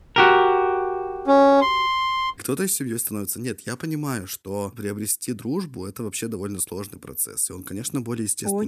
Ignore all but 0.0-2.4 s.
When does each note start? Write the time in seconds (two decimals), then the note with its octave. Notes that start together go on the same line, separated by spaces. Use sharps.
0.16 F#4 G4 A#4
1.27 C#4
1.61 C6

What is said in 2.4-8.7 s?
кто-то из семьей становится. Нет, я понимаю, что приобрести дружбу это вообще довольно сложный процесс. И он, конечно, более естественным